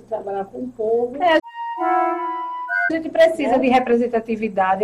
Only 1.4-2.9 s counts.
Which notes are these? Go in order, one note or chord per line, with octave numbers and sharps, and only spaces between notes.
A#5
E4 F4 F#5 B5
B5
F5 F#6 G6